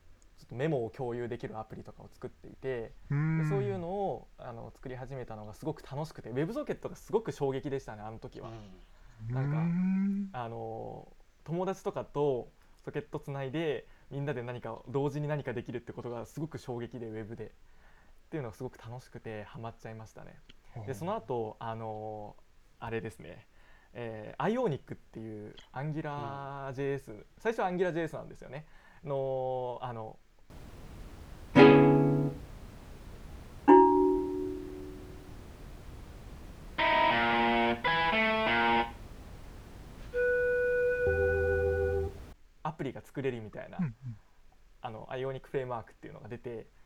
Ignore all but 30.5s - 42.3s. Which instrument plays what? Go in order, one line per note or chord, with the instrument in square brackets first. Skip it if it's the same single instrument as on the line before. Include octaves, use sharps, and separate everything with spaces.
[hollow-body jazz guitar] D3 B3 C#4 E4 G#4
[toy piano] D4 E4 F#4
[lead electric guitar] D#4 E4
A#2
B4 G#5
A3
A#2
[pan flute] B4
[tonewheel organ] E2 G4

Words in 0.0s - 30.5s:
ちょっとメモを共有できるアプリとかを作っていてうーん。でそういうのをあの作り始めたのがすごく楽しくて WebSocket がすごく衝撃でしたねあの時は。なんかうーん。あの友達とかとソケットつないでみんなで何か同時に何かできるってことがすごく衝撃でウェブで。っていうのがすごく楽しくてハマっちゃいましたね。でその後あのあれですね、えー、Ionic っていう AngularJS、最初は AngularJS なんですよね。のあの